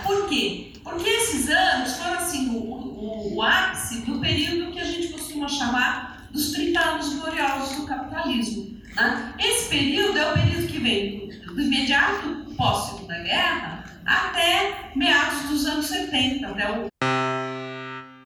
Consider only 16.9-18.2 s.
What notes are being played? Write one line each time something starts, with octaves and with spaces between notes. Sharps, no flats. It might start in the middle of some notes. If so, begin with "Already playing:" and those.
C3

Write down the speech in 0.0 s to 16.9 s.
Por quê? Porque esses anos foram assim, o, o, o ápice do período que a gente costuma chamar dos 30 anos gloriosos do capitalismo. Né? Esse período é o período que vem do imediato pós-segunda guerra até meados dos anos 70, até